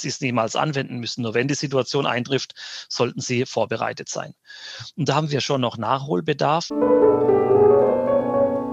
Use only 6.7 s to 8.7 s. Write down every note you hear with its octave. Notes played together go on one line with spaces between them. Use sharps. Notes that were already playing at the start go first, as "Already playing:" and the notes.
Already playing: A3 D4
B4
B2 A4
G4
B2
G4
G#4
C#5
B2 C5
C#5
C#4
C#5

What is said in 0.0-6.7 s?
sie es niemals anwenden müssen. Nur wenn die Situation eintrifft, sollten sie vorbereitet sein. Und da haben wir schon noch Nachholbedarf.